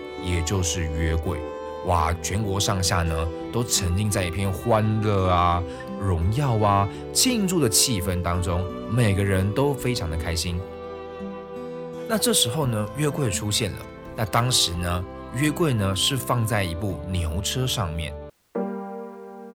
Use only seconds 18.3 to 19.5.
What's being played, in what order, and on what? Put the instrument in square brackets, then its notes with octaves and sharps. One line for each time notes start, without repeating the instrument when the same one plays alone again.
[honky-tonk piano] G3 A#3